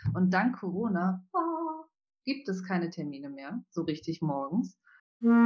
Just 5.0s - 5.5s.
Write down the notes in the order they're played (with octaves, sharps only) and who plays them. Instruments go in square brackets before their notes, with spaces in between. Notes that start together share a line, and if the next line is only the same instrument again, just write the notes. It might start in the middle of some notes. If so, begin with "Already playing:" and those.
[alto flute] A#3